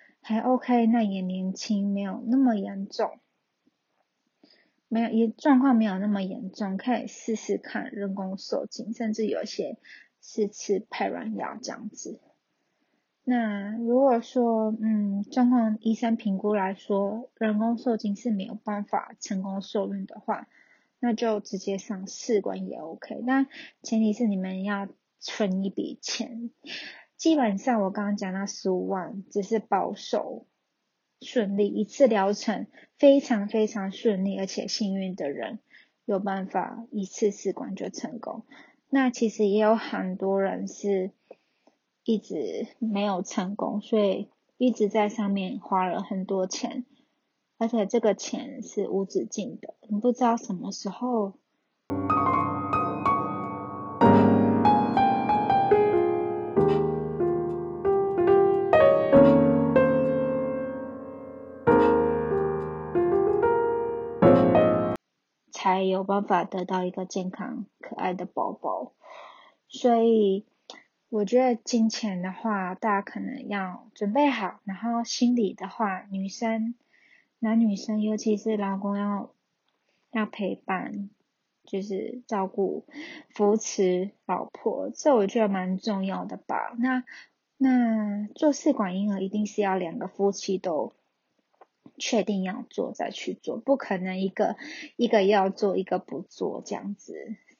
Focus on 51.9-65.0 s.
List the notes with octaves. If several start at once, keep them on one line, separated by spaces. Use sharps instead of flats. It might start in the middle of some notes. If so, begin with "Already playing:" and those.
Already playing: G2 G3 C#4 C#6
D#6
C#6
C6
C#6
D#6
C#6
G#1 G#2 G3 A#3 C#4 A#5
G#5
G5
G#5
G5
G#4
F4
D#2 D#3 G#3 G4
F4
G4
F4
G4
D#5
C#5
F2 D#3 A#3 C#4 C#5
C5
D#2 D#3 G#3 C4 A#4
G4
F4
G4
G#4
A#4
A#1 G#2 F3 C4 C#5
D#5